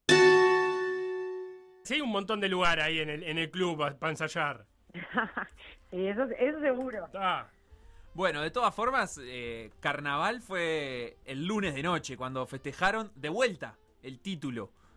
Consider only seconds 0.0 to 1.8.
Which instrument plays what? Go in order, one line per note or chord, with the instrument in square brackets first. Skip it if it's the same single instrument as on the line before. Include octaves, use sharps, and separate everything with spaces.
[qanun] F#4 A5